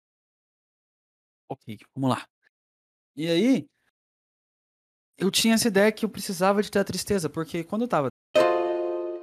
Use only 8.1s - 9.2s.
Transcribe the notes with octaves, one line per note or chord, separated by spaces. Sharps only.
F4 F#4 A4 C5 D#5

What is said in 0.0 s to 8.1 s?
Ok, vamos lá. E aí, eu tinha essa ideia que eu precisava de ter a tristeza, porque quando eu tava